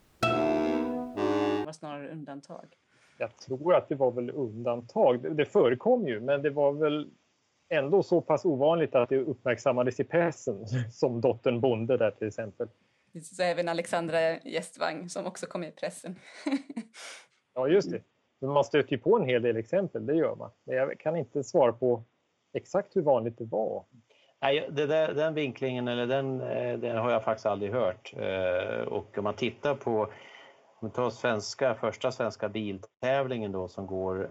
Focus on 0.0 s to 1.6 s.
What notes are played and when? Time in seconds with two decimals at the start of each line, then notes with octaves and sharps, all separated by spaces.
0.23 D#2 D3 F3 F4 E5
0.62 B3
1.17 G#2 D4 F#4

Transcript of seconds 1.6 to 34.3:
var snarare undantag? Jag tror att det var väl undantag. Det förekom ju, men det var väl ändå så pass ovanligt att det uppmärksammades i pressen, som dottern Bonde där till exempel. Så även Alexandra Gästvang som också kom i pressen. ja, just det. Men man stöter ju på en hel del exempel, det gör man. Men jag kan inte svara på exakt hur vanligt det var. Nej, det där, den vinklingen eller den, eh, den har jag faktiskt aldrig hört. Eh, och om man tittar på om vi tar svenska, första svenska biltävlingen då som går